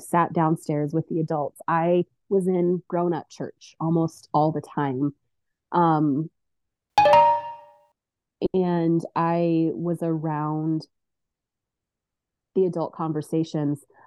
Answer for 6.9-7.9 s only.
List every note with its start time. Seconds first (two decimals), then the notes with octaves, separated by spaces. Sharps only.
6.98 G#5
7.05 D5
7.13 A#5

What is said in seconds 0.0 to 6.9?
sat downstairs with the adults. I was in grown up church almost all the time. Um,